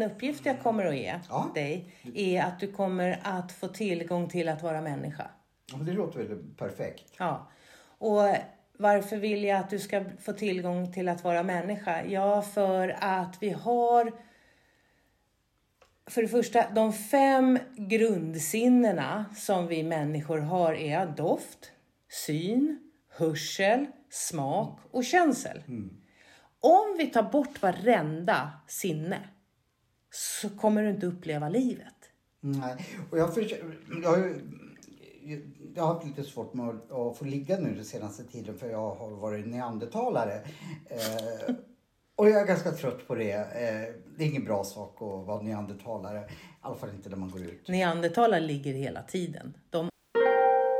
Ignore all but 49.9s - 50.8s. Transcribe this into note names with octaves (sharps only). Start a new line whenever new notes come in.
A#4
C5
G5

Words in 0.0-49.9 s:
uppgift jag kommer att ge Ja. dig, är att du kommer att få tillgång till att vara människa. Ja, Det låter väl perfekt. Ja. Och varför vill jag att du ska få tillgång till att vara människa? Ja, för att vi har för det första, de fem grundsinnena som vi människor har är doft, syn, hörsel, smak och känsel. Om vi tar bort varenda sinne så kommer du inte uppleva livet. Nej, och jag, försöker, jag, har ju- jag har haft lite svårt med att, att få ligga nu den senaste tiden för jag har varit neandertalare. Eh, Eh, och jag är ganska trött på det. Eh, det är ingen bra sak att vara neandertalare. I alla fall inte när man går ut. Neandertalare ligger hela tiden. De